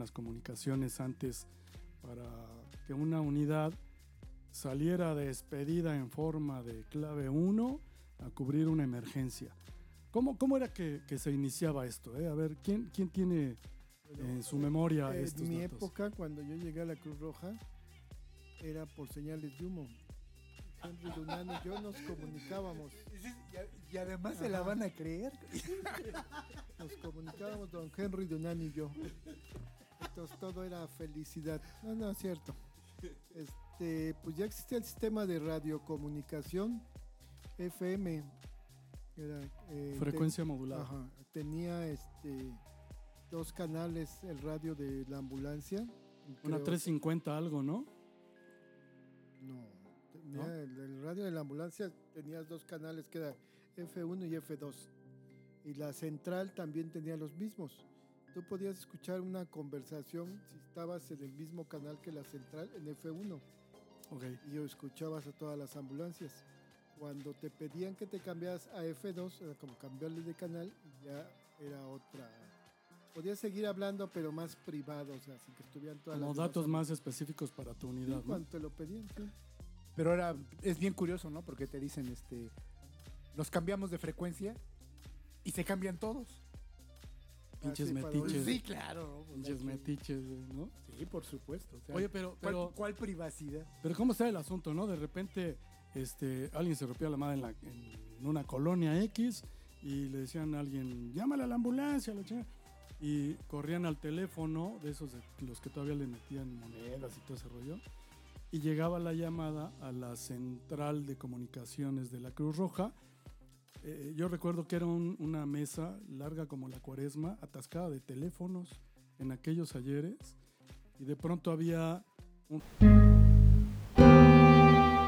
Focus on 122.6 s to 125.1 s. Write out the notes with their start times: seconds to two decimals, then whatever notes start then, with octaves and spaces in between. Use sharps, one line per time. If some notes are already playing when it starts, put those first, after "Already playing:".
122.81 G#1 G#3
123.98 D#2 B3 G4 C5